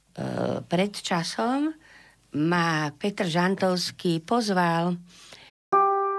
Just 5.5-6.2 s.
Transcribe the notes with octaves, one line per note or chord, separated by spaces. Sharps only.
G4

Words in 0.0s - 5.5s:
pred časom ma Petr Žantovský pozval